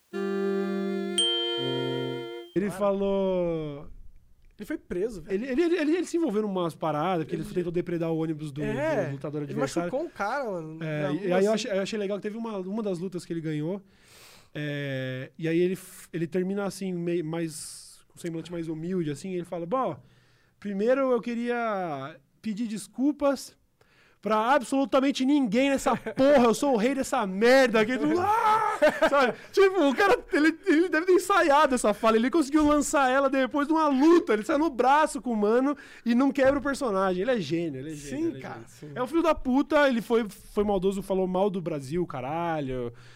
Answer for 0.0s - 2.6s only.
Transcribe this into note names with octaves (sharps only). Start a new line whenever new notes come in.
G3 F4 G4
A#4 G7
C3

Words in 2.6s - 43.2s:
Ele falou. Ele foi preso, velho. Ele, ele, ele, ele, ele se envolveu em umas paradas, porque ele, tentou depredar o ônibus do, é, do lutador ele adversário. machucou um cara, mano. É, e, aí eu assim. achei, eu achei legal que teve uma, uma das lutas que ele ganhou. é, e aí ele, ele termina assim, meio, mais, com um semblante mais humilde, assim, e ele fala: Bom, primeiro eu queria pedir desculpas pra absolutamente ninguém nessa porra. Eu sou o rei dessa merda. Todo mundo, "Ah!" Tipo, o cara, ele, ele deve ter ensaiado essa fala. Ele conseguiu lançar ela depois de uma luta. Ele sai no braço com o mano e não quebra o personagem. Ele é gênio, ele é gênio. Sim, ele é cara, gênio. sim. É um filho da puta, ele foi, foi maldoso, falou mal do Brasil, caralho.